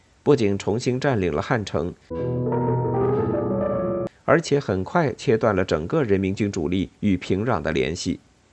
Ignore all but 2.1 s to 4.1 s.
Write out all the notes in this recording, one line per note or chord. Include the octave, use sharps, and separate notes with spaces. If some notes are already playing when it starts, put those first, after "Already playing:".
Already playing: E2 B4
B2
B2
A4
B2 A#4
B2 A4
E2 A4
G4
C2 G#4
A#2 A4
C2 D5
C2 C#5
D5
F3
C#5
F3